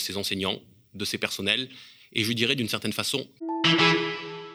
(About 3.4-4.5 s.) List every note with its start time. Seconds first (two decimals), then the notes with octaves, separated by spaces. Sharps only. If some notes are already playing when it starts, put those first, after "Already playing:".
Already playing: E4
3.49 A5
3.65 E3
3.79 E3 G#4